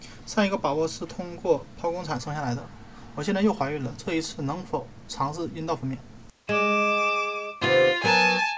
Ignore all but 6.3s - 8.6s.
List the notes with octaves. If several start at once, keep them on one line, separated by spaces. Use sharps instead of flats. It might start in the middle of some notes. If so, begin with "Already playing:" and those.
G#3 D6 E7
D#2 C3 B3 F4
F#3 B3 A#4 G#5 A5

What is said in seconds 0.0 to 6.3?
上一个宝宝是通过剖宫产生下来的，我现在又怀孕了，这一次能否尝试阴道分娩？